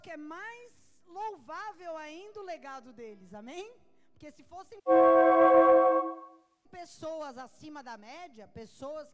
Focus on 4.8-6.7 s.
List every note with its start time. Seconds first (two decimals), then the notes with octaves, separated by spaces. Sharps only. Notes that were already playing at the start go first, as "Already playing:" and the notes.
4.87 E4 C5 F#5 C#6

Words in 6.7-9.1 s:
pessoas acima da média, pessoas